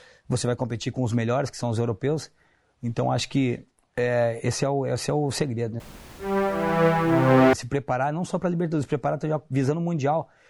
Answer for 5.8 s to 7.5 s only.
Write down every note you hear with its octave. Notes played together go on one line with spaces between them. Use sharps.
G3
E3
C3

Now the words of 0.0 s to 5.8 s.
você vai competir com os melhores, que são os europeus. Então acho que é, esse, é o, esse é o segredo, né?